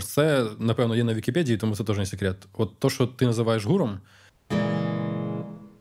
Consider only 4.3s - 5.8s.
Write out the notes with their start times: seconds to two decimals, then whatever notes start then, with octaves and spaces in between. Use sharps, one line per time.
4.50 A#2 C#3 E3 G#3